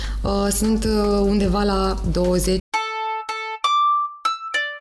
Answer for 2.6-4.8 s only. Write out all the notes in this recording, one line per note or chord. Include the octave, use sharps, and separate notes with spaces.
A4
A4
D6
E6
D5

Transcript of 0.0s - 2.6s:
uh, sunt uh, undeva la 20-30